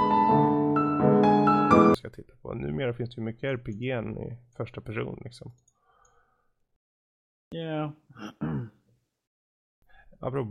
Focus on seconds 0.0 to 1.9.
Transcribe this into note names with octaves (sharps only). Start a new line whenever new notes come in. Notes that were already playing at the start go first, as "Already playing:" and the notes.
Already playing: D3 G#3 B3 A5 B5
A5
D3 A3
E6
D3 G#3 B3
G#5
E6
A2 E3 G#3 B3 D6